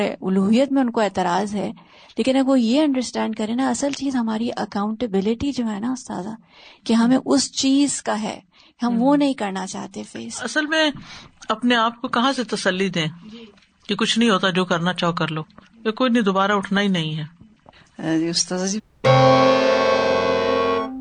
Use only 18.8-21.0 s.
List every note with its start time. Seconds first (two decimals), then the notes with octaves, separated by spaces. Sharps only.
19.05 C3 A3 A#4 C5 C#5 C#6